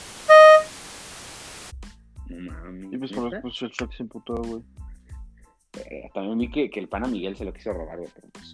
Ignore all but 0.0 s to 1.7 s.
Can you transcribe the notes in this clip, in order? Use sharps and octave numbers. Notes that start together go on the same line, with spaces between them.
D#5